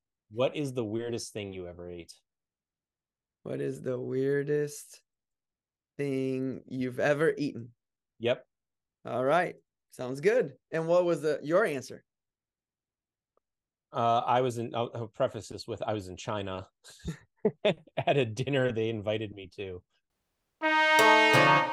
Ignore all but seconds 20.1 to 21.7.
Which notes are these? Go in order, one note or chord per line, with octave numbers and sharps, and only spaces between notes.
D#4
A3
D3 F3 C#4